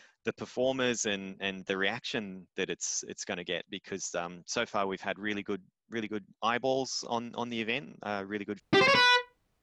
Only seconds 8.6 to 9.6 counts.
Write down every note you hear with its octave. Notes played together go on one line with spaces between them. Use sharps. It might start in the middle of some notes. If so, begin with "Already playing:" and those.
G4
C5
C#5
B4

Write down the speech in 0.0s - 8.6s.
the performers and and the reaction that it's it's going to get because um, so far we've had really good really good eyeballs on on the event, uh, really good